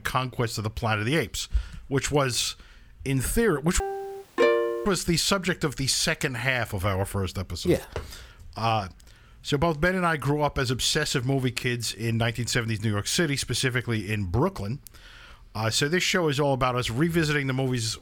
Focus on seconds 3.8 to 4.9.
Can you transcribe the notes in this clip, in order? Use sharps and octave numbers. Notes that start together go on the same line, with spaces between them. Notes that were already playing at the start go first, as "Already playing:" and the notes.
Already playing: G4
F4 A#4 D5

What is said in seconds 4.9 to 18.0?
was the subject of the second half of our first episode. Yeah. Uh, so both Ben and I grew up as obsessive movie kids in 1970s New York City, specifically in Brooklyn. Uh, so this show is all about us revisiting the movies